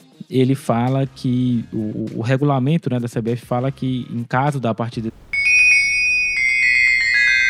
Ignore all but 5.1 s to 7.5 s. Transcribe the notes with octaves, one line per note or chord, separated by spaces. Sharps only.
C#7
D#7
D#7
C#7
C7
C7
B6
C7
B6
A#6
G#6
G6